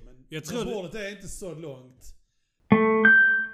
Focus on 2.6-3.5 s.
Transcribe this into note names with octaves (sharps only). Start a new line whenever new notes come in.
A3
G6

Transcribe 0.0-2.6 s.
Men, Jag tror men det- bordet är inte så långt.